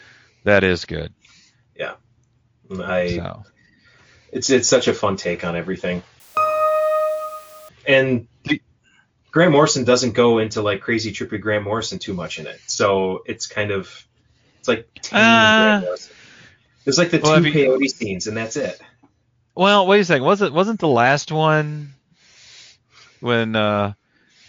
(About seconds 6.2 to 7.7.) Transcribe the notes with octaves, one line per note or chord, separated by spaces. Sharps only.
D#5 D#6